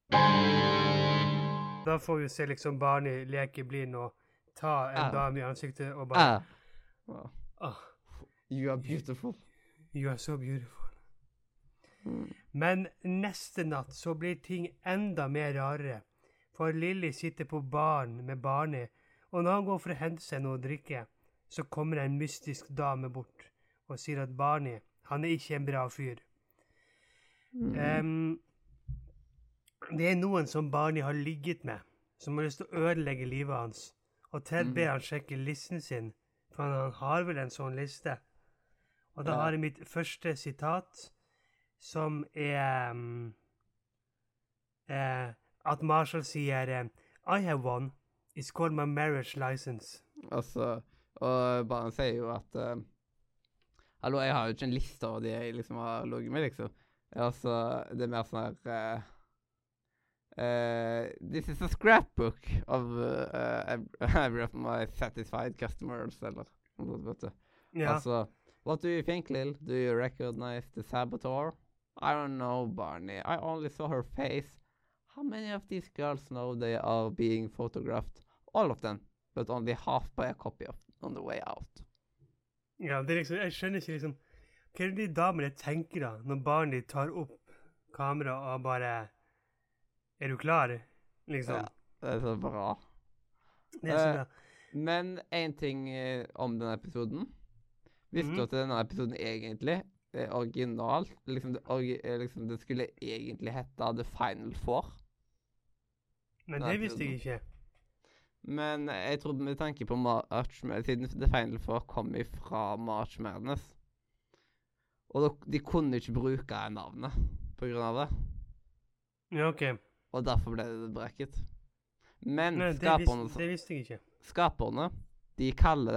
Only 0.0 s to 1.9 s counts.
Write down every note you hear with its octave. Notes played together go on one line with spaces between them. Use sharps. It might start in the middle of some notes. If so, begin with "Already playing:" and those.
G#2 D3 G3 C5 G#5 B5